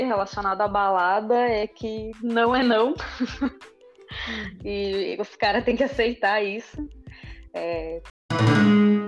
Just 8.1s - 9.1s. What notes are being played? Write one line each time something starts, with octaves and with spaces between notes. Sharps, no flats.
E3
A2
D3
G#3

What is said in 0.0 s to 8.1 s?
relacionado à balada é que não é não. e os caras têm que aceitar isso. É,